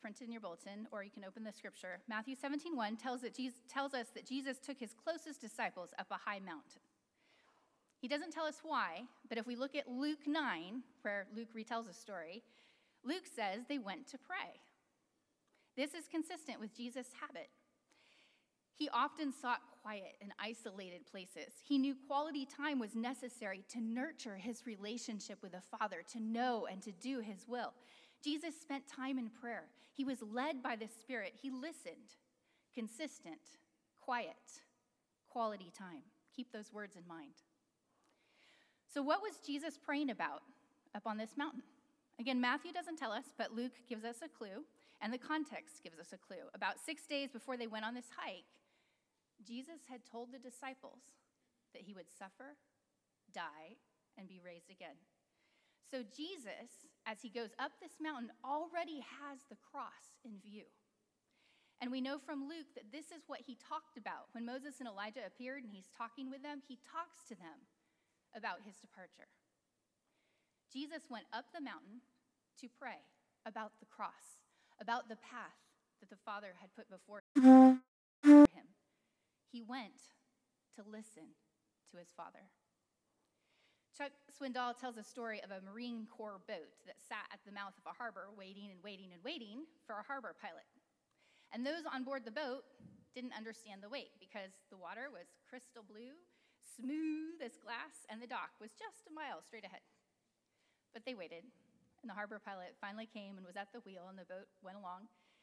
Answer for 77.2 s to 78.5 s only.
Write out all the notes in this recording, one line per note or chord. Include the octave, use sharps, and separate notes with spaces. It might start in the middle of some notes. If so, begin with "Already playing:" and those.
D4
C4
D4